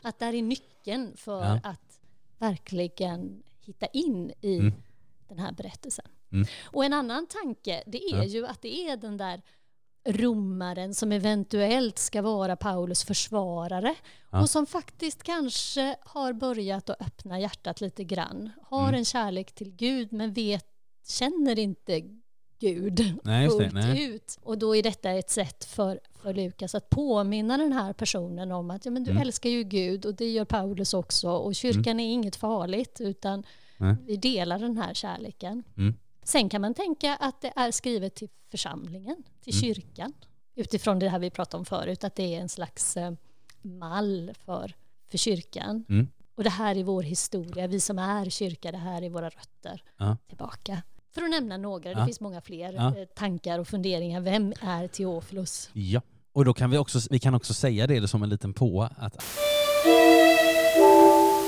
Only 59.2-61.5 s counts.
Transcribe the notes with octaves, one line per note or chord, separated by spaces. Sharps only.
D5
E4 A#4 E5 F5
E4 G4 D5 A5